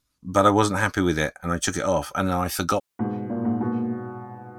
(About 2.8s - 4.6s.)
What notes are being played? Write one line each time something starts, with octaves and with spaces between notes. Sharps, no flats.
G#2 B2 G#3
A#2 A#3
G#2
G#2 B2 A#3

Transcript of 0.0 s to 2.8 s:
but I wasn't happy with it, and I took it off, and then I forgot